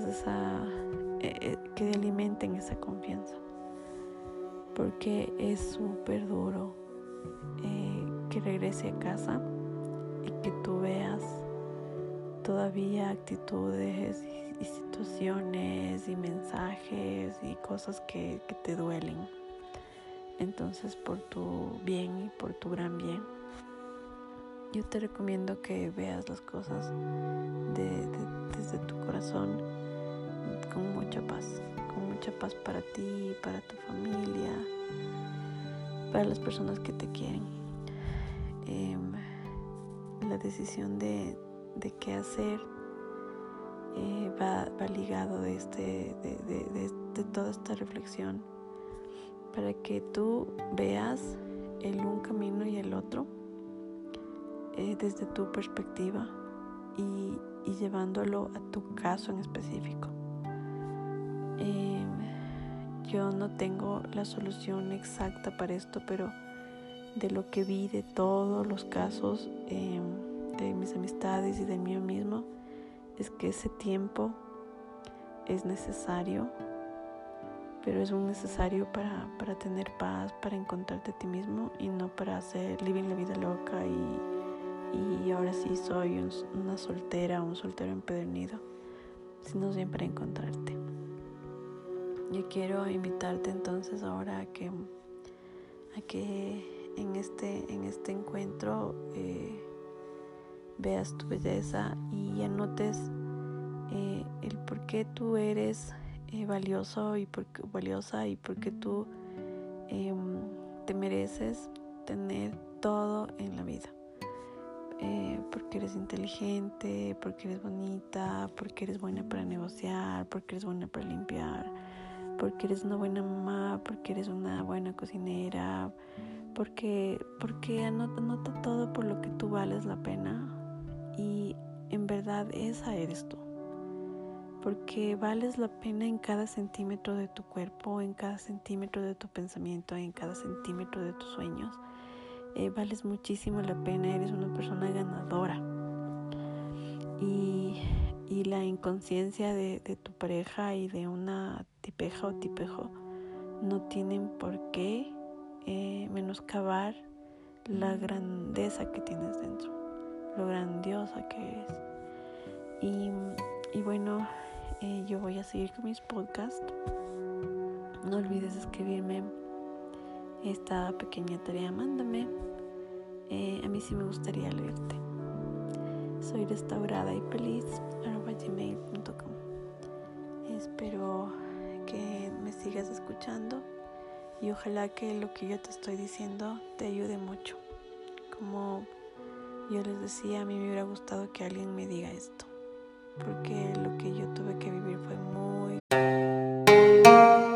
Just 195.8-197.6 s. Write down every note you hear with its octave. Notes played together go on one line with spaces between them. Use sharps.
C3
G#3
A#3